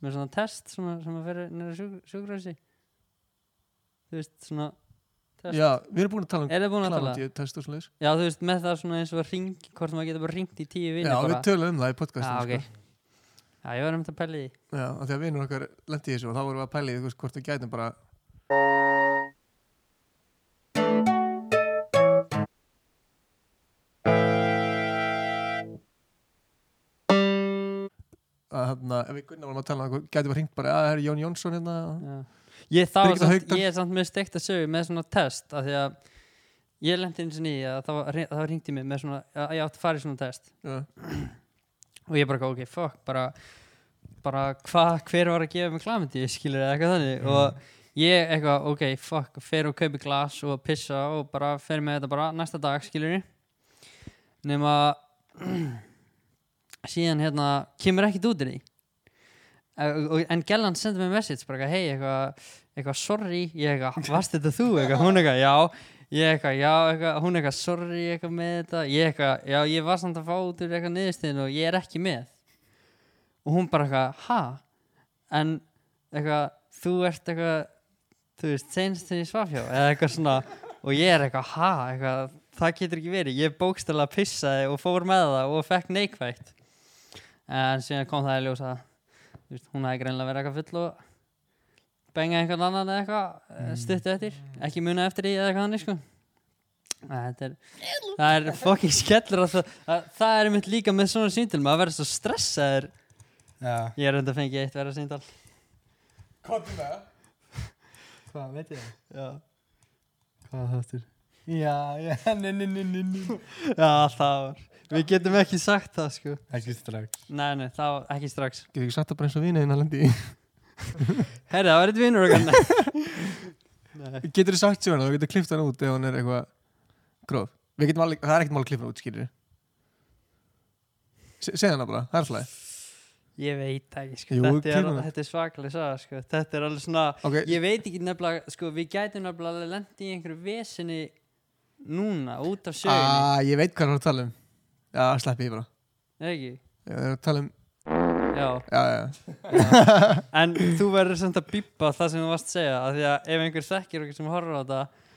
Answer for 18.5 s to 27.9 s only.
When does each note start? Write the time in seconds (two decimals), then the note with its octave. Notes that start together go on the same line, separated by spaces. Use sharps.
18.51 C#3 A#5
20.75 E3 A3 D4
21.06 F#4
21.52 A4 D#5
21.94 E3 C#5
22.31 G#2 D3
24.06 A2 E3 E5 F5 G5
27.10 G3